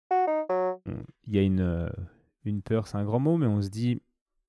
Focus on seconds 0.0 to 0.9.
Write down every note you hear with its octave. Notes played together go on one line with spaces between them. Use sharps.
F#4
D#4
F#3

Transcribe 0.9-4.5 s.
il y a une, euh, une peur, c'est un grand mot, mais on se dit